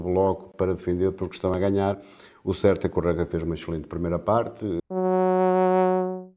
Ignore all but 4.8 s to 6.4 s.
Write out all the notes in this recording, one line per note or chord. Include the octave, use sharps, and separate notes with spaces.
F#3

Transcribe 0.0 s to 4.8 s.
o bloco para defender porque estão a ganhar. O certo é que o Rega fez uma excelente primeira parte.